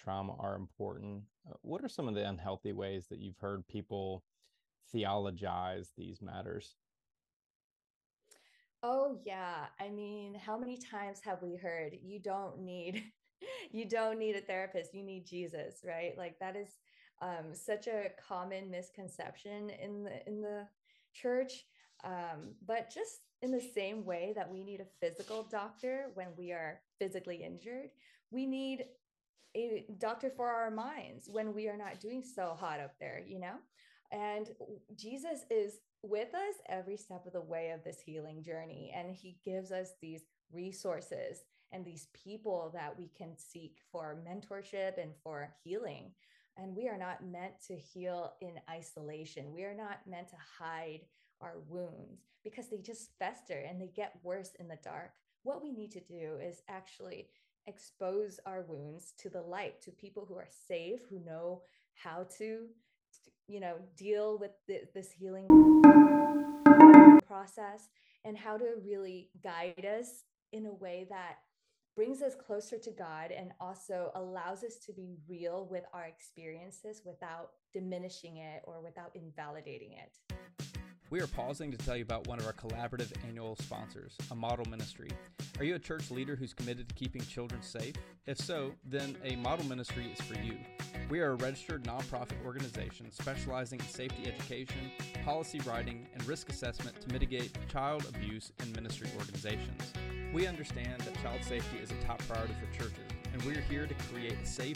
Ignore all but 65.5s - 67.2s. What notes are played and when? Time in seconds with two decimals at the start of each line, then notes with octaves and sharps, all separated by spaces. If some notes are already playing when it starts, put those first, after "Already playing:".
Already playing: D#4
65.84 D4
66.66 D4
66.80 D#4
66.94 D4